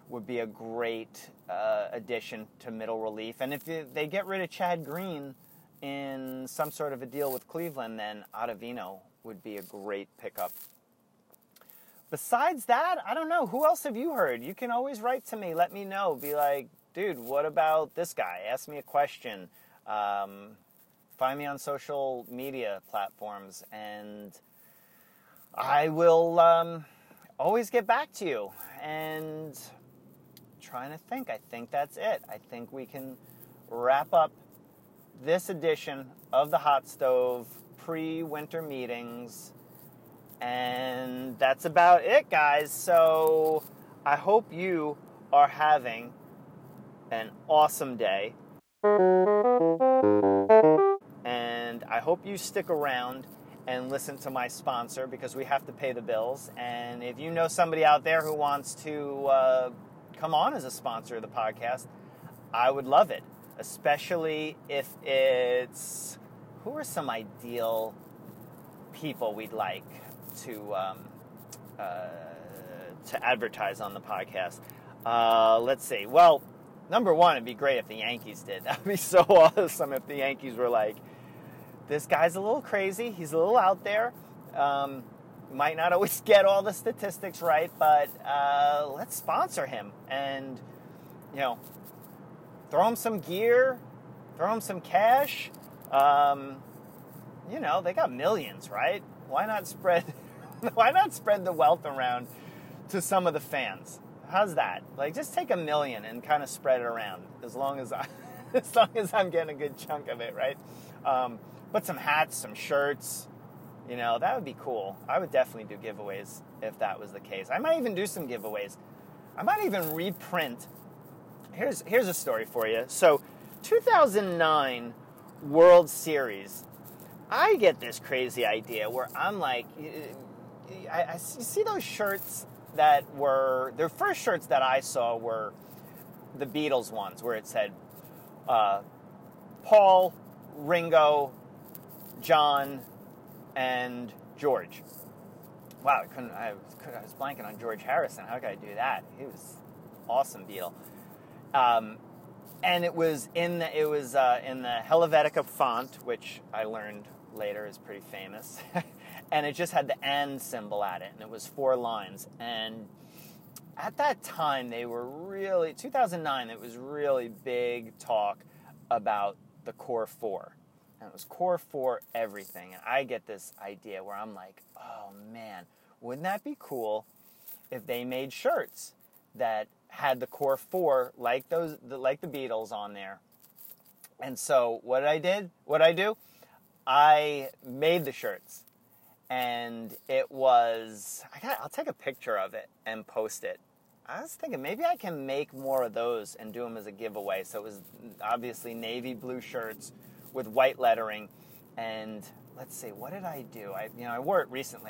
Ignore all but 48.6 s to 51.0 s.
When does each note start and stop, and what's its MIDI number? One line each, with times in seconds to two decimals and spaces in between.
48.84 48.97 56
48.98 49.23 54
49.25 49.40 56
49.43 49.54 59
49.60 49.72 52
49.80 50.02 60
50.02 50.19 44
50.22 50.41 43
50.49 50.62 57
50.63 50.72 51
50.77 50.92 67